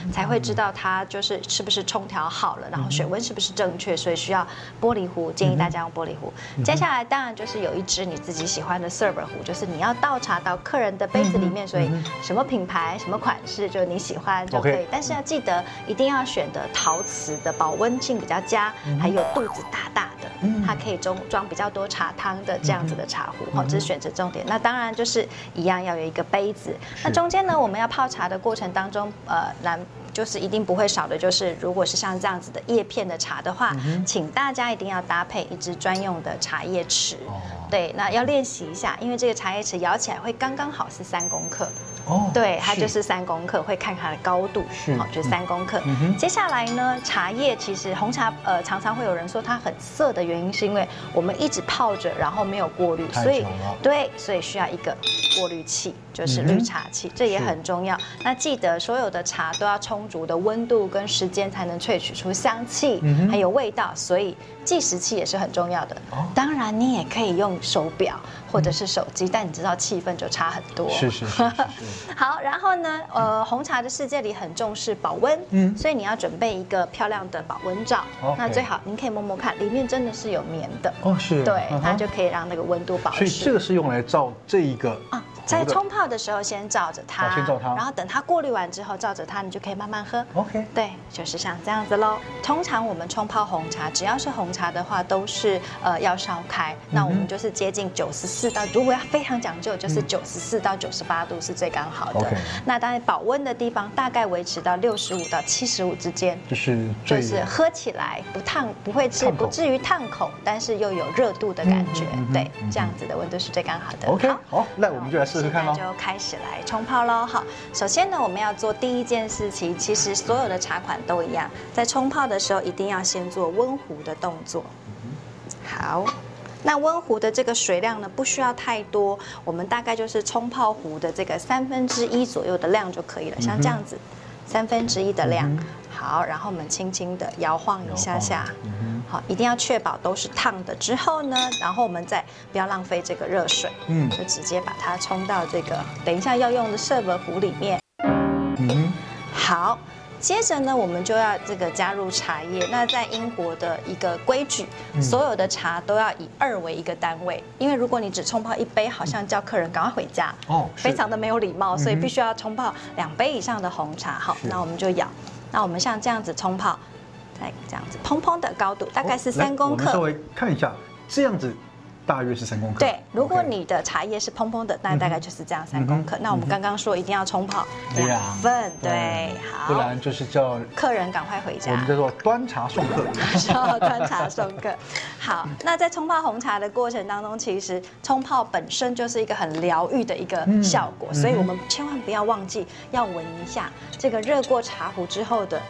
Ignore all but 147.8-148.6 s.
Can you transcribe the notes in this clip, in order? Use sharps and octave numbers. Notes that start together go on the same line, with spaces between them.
F5
D#2 C#3 G3 C#4 D#5